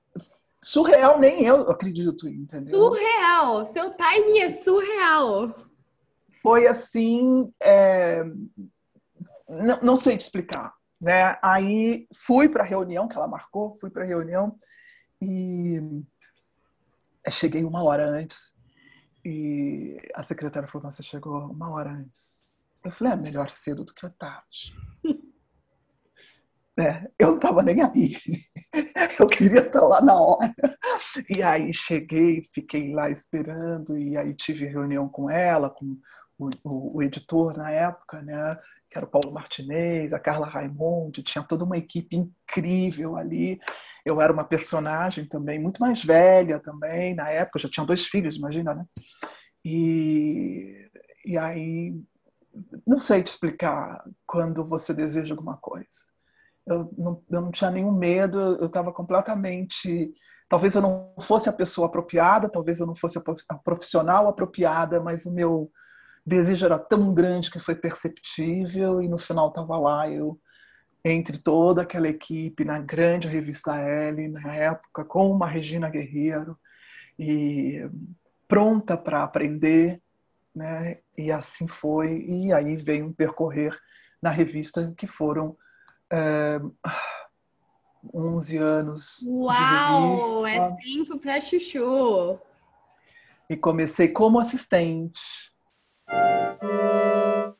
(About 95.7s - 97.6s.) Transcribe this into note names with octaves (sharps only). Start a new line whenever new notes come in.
F#1 C2 D4 G4 F5
G3 G#3 B4 D5 E5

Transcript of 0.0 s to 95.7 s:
surreal nem eu acredito, entendeu? Surreal, seu timing é surreal. Foi assim, é... não, não sei te explicar. Né? Aí fui para a reunião que ela marcou, fui para a reunião e cheguei uma hora antes. E a secretária falou: Você chegou uma hora antes. Eu falei: É melhor cedo do que tarde. É, eu não estava nem aí. Eu queria estar lá na hora. E aí cheguei, fiquei lá esperando, e aí tive reunião com ela, com o, o, o editor na época, né? Que era o Paulo Martinez, a Carla Raimundi, tinha toda uma equipe incrível ali. Eu era uma personagem também, muito mais velha também, na época, já tinha dois filhos, imagina, né? E, e aí, não sei te explicar quando você deseja alguma coisa. Eu não, eu não tinha nenhum medo, eu estava completamente. Talvez eu não fosse a pessoa apropriada, talvez eu não fosse a profissional apropriada, mas o meu desejo era tão grande que foi perceptível e no final estava lá eu entre toda aquela equipe na grande revista L na época com uma Regina Guerreiro e pronta para aprender, né? E assim foi e aí veio um percorrer na revista que foram é, eh, 11 anos Uau, é tempo para chuchu. E comecei como assistente